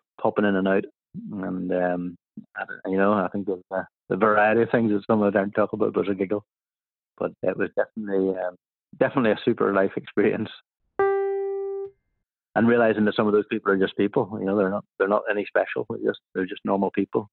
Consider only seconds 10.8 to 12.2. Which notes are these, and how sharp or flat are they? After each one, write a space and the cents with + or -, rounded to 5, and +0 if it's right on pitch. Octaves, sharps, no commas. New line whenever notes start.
G4 +5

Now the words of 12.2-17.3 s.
And realizing that some of those people are just people, you know, they're not they're not any special. They're just they're just normal people.